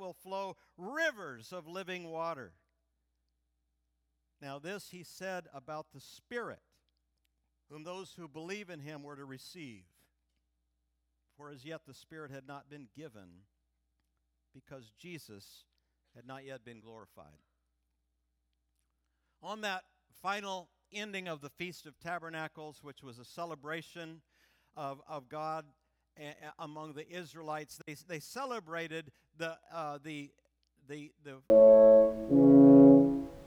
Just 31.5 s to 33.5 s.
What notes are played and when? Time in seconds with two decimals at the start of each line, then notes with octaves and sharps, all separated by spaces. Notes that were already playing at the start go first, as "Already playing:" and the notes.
Already playing: A3 E4 C#5
32.30 C#3 E3 C#4